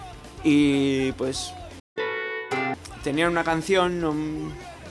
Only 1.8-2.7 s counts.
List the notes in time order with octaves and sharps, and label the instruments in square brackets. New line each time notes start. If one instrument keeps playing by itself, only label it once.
[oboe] F#4 [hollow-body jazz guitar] A4 B4
[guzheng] C3 F4 [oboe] D4 [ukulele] G#4 G5